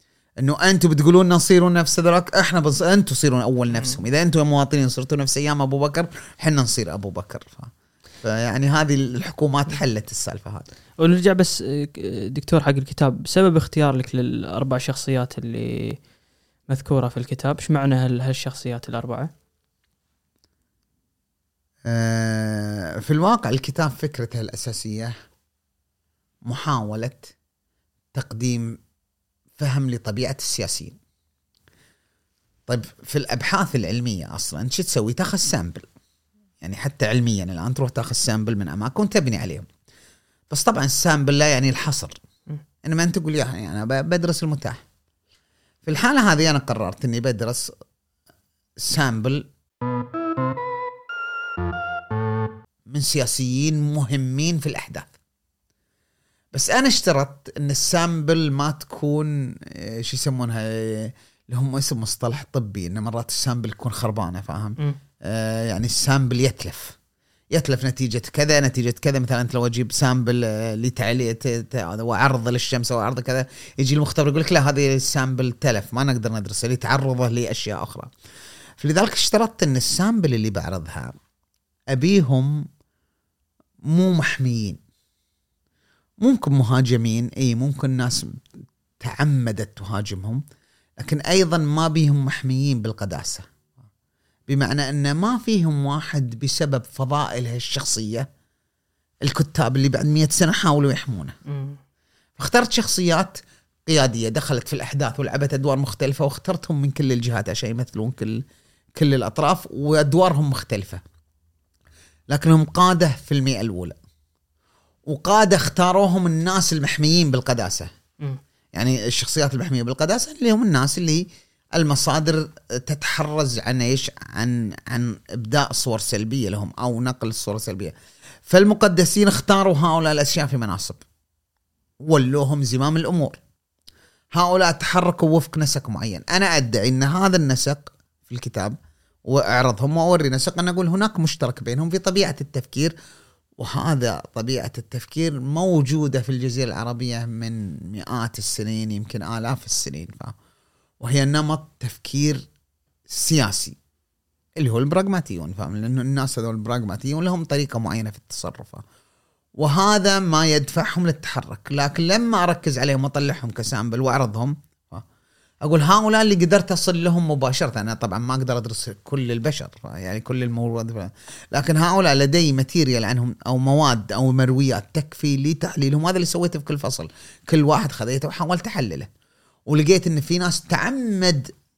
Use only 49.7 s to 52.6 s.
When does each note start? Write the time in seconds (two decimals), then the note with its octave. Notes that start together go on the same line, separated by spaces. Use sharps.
49.81 B2
50.14 E4
50.37 C3
50.57 B4
51.09 F6
51.57 F2
51.73 F5
52.11 A2